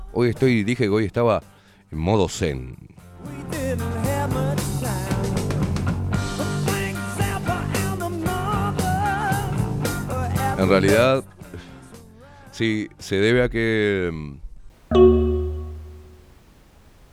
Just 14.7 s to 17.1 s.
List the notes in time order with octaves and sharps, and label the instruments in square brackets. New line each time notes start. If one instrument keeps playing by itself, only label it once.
[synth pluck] D#2 F#4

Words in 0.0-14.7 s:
Hoy estoy, dije que hoy estaba en modo zen. En realidad, sí, se debe a que mm,